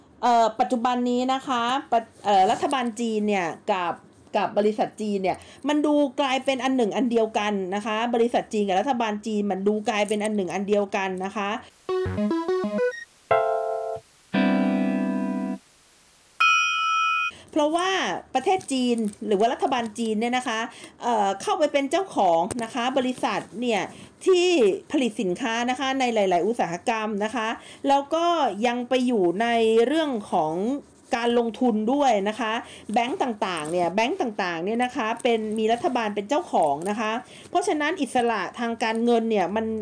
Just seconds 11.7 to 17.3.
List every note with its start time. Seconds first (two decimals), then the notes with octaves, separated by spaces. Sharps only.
11.89 F#4
12.05 F#2
12.17 G#3
12.31 E4
12.48 F#4
12.64 G#3
12.78 B4
12.91 A#6
13.31 A4 C5 E5 F5 G5
14.34 G3 B3 C4 D4 E4
16.40 E6 F6 D#7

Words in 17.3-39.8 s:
เพราะว่าประเทศจีนหรือว่ารัฐบาลจีนเนี่ยนะคะเเข้าไปเป็นเจ้าของนะคะบริษัทเนี่ยที่ผลิตสินค้านะคะในหลาย ๆ อุตสาหกรรมนะคะแล้วก็ยังไปอยู่ในเรื่องของการลงทุนด้วยนะคะแบงก์ต่างๆเนี่ยแบงก์ต่างๆเนี่ยนะคะเป็นมีรัฐบาลเป็นเจ้าของนะคะเพราะฉะนั้นอิสระทางการเงินเนี่ยมัน